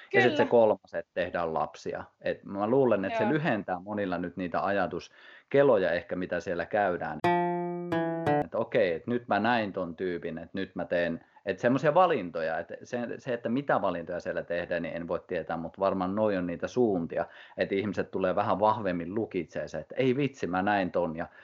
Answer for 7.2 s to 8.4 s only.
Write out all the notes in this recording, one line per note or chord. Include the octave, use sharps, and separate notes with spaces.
F3
E3
D3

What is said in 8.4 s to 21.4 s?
Että okei, että nyt mä näin ton tyypin, että nyt mä teen että semmoisia valintoja, että se, se, että mitä valintoja siellä tehdään, niin en voi tietää, mutta varmaan noin on niitä suuntia, että ihmiset tulee vähän vahvemmin lukitsee se, että ei vitsi, mä näin ton ja